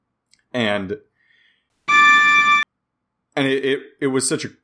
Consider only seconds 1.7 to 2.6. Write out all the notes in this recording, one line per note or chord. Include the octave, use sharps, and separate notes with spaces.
D6 A6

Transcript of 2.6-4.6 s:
and it, it it was such a